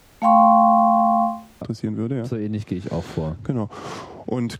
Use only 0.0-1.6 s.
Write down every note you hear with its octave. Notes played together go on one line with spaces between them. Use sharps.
A3 F5 G5 C6 C#6